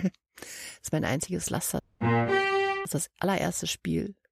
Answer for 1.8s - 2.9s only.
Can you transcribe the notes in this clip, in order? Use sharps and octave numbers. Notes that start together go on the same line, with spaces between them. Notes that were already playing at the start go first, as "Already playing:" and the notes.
A#2
G4